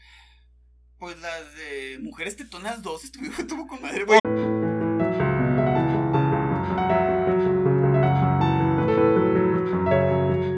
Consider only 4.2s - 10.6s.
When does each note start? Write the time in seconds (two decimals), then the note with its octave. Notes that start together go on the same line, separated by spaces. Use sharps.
4.25 A2 B4
4.43 A2
4.62 E3
4.81 E3
4.99 F#3 E5
5.20 C#2
5.39 B2
5.57 C#2 E5
5.66 F#5
5.75 E3 A5
5.94 C#2
6.13 C#3 A5
6.32 C#2
6.51 F#2
6.70 F#2
6.78 F#5
6.90 F#3 E5
7.09 F#3
7.27 F#3
7.46 C#2
7.65 C#3
7.83 C#2
7.94 E5
8.02 F#2 F#5
8.22 F#2
8.40 E3 A5
8.60 E3
8.78 A2 B4
8.88 A4
8.97 A2 B4
9.16 F#3 B4
9.35 F#3
9.54 F#3
9.73 F#2
9.86 E5
9.91 C#3 C#5
10.11 F#2
10.29 F#3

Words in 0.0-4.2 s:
Pues las de Mujeres Tetonas 2 estuvo, estuvo con madre, güey.